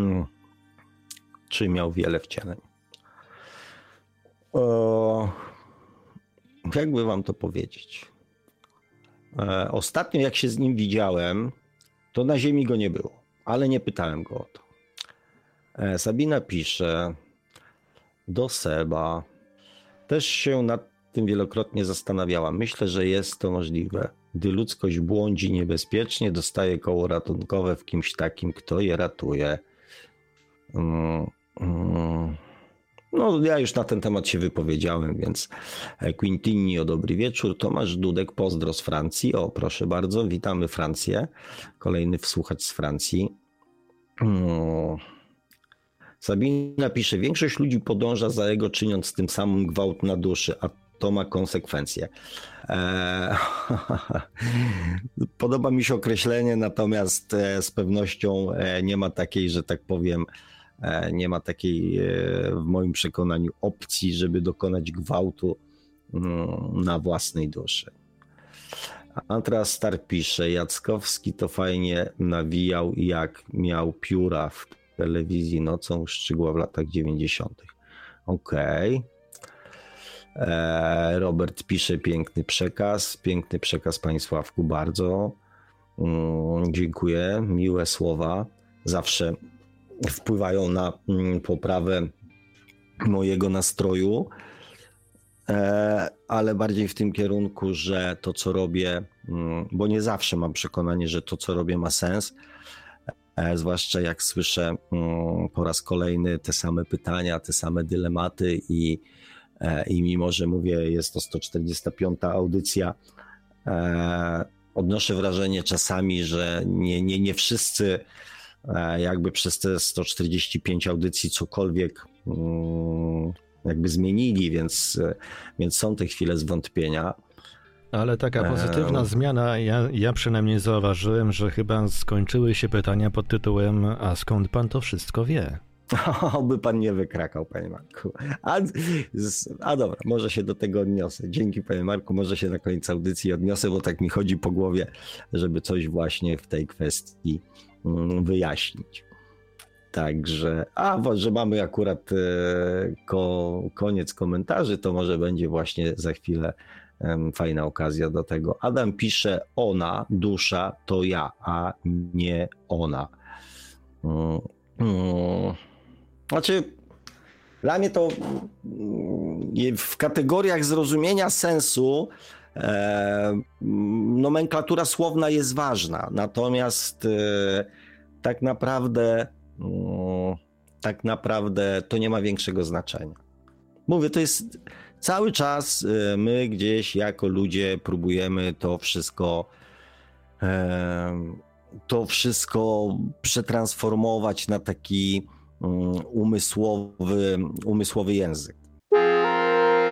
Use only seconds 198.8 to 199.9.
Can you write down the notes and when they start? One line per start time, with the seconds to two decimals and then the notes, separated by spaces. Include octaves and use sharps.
198.92 F3 C4 F4 G#4
199.24 A#4